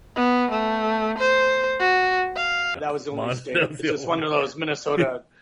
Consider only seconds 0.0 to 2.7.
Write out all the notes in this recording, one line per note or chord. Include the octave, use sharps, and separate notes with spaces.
B3
A3
C5
F#4
F5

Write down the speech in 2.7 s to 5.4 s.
That was the only Mon- state. that was It's just one of those Minnesota